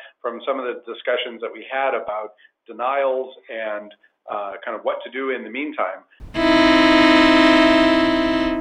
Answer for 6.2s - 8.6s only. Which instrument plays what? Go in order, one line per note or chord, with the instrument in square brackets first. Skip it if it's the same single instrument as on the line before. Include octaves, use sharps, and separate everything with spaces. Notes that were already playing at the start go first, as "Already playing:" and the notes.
[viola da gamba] C4 D#4 E4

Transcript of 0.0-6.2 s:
from some of the discussions that we had about denials and kind of what to do in the meantime,